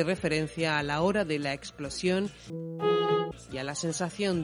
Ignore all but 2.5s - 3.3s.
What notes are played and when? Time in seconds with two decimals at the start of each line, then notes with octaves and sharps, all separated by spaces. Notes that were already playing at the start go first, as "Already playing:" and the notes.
Already playing: E3
2.81 F3 G#4
3.10 E3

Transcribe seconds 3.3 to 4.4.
y a la sensación